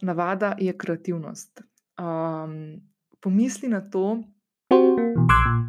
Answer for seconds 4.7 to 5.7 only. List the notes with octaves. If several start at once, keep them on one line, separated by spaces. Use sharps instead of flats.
C4 F#4 G4 C5
A#3
B2 E3
A#1 C6 D6 E6 F#6 G#6
A#2